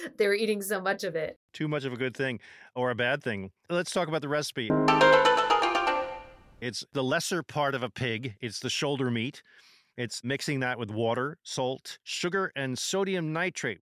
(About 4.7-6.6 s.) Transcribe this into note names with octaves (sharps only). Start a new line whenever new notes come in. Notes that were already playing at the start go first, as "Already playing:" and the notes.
Already playing: D#3 G#3 C4 E4
G4 A4
A#4 C5
A4 B4
A4 B4
A4 B4
G#4 A#4
F4 G4
F4 G4
C4 D4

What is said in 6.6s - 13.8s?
It's the lesser part of a pig, it's the shoulder meat. It's mixing that with water, salt, sugar, and sodium nitrate.